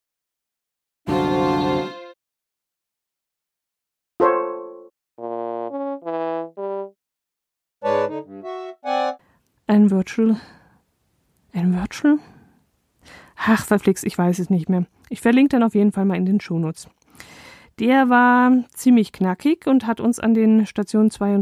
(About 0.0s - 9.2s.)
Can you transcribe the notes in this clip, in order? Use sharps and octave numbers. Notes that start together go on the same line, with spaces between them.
C2 F#2 D3 D4 F4 F#4 C5
F4 A4 C5 C#5
A#2
C#4
E3
G3
G#2 G#3 B4 C#5 D5 A5
D3 D#4
G2
F#4 E5
C4 D5 F#5 G#5